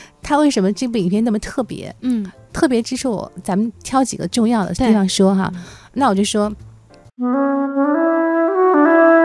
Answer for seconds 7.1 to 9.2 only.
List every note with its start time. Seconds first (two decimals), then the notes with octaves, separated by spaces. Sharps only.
7.19 B3
7.34 C#4
7.74 C#4
7.85 D4
7.95 E4
8.48 G4
8.55 F#4
8.74 D4
8.85 E4